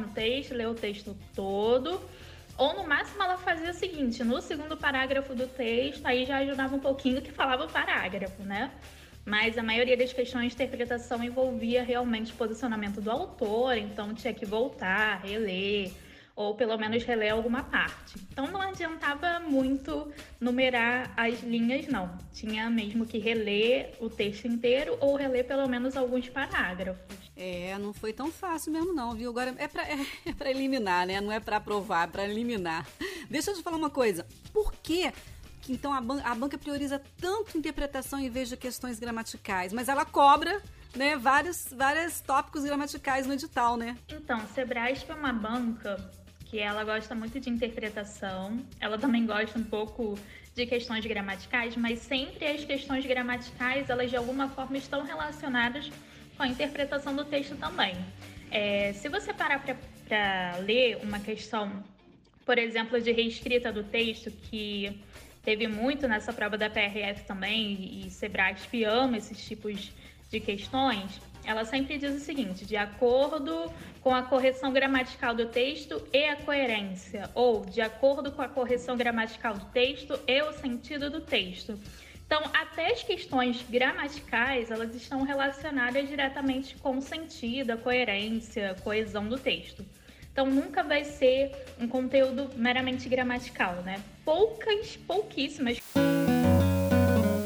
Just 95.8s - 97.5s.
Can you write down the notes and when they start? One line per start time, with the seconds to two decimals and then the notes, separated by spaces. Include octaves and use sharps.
95.96 E3 C#4
96.28 B3
96.43 F#2
96.60 C#4
96.91 F#2 B3
97.08 B3
97.16 A3
97.23 G#3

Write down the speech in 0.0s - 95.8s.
no texto, ler o texto todo, ou no máximo ela fazia o seguinte, no segundo parágrafo do texto, aí já ajudava um pouquinho que falava o parágrafo, né? Mas a maioria das questões de interpretação envolvia realmente o posicionamento do autor, então tinha que voltar, reler, ou pelo menos reler alguma parte. Então não adiantava muito numerar as linhas, não. Tinha mesmo que reler o texto inteiro ou reler pelo menos alguns parágrafos. É, não foi tão fácil mesmo não, viu? Agora é para é, pra eliminar, né? Não é para aprovar, é para eliminar. Deixa eu te falar uma coisa. Por que que então a, ban a banca prioriza tanto interpretação em vez de questões gramaticais, mas ela cobra né, vários, vários tópicos gramaticais no edital, né? Então, Sebrasp é uma banca que ela gosta muito de interpretação, ela também gosta um pouco de questões gramaticais, mas sempre as questões gramaticais, elas de alguma forma estão relacionadas com a interpretação do texto também. É, se você parar para ler uma questão, por exemplo, de reescrita do texto, que teve muito nessa prova da PRF também, e Sebrasp ama esses tipos de questões, ela sempre diz o seguinte: de acordo com a correção gramatical do texto e a coerência, ou de acordo com a correção gramatical do texto e o sentido do texto. Então, até as questões gramaticais, elas estão relacionadas diretamente com o sentido, a coerência, a coesão do texto. Então, nunca vai ser um conteúdo meramente gramatical, né? Poucas, pouquíssimas